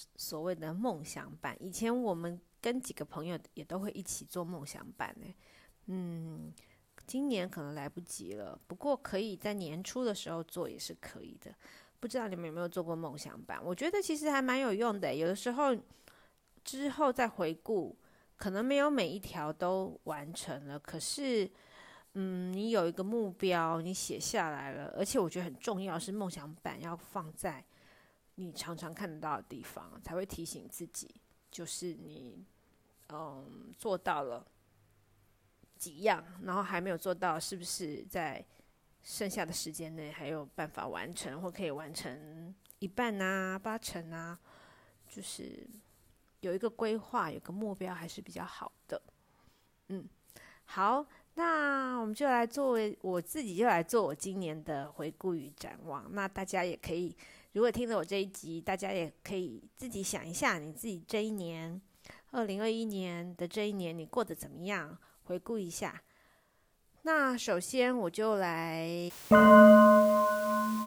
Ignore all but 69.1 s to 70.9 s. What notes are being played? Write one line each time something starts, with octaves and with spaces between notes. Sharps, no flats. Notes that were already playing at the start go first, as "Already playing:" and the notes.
A3 D#5 C6 F#6